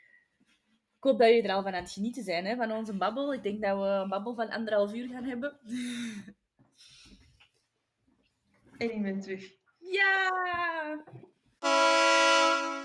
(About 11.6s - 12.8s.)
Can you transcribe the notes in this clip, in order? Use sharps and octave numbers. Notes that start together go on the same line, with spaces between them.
C#4 E4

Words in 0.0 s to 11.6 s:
Ik hoop dat jullie er al van aan het genieten zijn, hè, van onze babbel. Ik denk dat we een babbel van anderhalf uur gaan hebben. En ik ben terug. Ja!